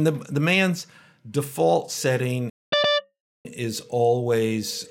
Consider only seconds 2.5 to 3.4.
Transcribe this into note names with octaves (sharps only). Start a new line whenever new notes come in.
D5
D5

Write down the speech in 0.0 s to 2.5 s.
the the man's default setting